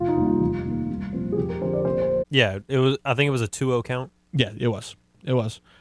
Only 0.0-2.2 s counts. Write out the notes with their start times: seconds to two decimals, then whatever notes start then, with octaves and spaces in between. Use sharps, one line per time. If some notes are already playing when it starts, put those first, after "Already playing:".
Already playing: F1 F4
0.08 D#4
0.17 D#2 D#3 G3
0.25 F4
0.41 F1
0.65 D#2 D#3 A#3
0.89 C2
1.13 A#2 F3 C4
1.32 G#4
1.38 F2 G4
1.49 A#4
1.61 D3 F3 C4 C5
1.73 D5
1.85 A#1 C5
2.02 C5